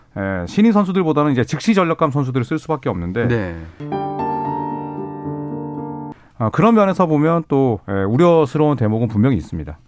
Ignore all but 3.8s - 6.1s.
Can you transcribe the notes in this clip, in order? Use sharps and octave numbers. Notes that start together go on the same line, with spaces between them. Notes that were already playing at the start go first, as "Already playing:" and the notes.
Already playing: D3
G3 G5
A#3 A5
D3 A#5
A#3
G3
D3
A#3
A#3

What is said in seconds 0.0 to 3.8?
예, 신인 선수들보다는 이제 즉시 전력감 선수들을 쓸 수밖에 없는데 네.